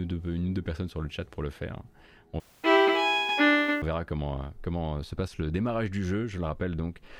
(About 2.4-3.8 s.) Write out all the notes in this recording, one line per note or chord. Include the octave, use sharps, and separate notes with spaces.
E4 G4
G#5
D4